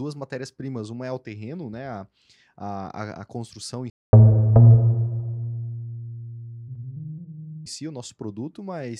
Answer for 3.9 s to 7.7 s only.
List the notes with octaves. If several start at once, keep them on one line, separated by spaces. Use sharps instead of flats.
A2
A#2
C3
A#2
C3
D#3
F3
D#3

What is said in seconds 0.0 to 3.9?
duas matérias-primas. Uma é o terreno, né? A, a, a, construção em